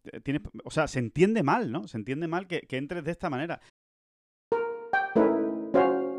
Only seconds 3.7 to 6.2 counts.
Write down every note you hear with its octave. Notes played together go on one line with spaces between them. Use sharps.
A#4
G5
A3 C#4 D#4 E4 A#4 B4
C#4 F#4 C5 F5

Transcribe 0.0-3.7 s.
Eh, tienes, o sea, se entiende mal, ¿no? Se entiende mal que, entres de esta manera.